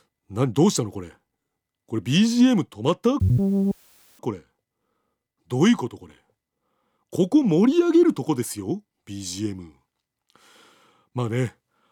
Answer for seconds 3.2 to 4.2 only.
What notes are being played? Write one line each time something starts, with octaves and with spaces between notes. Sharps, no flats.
F#2
B2
G3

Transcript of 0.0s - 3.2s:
何、どうしたの？これ。これ BGM 止まった？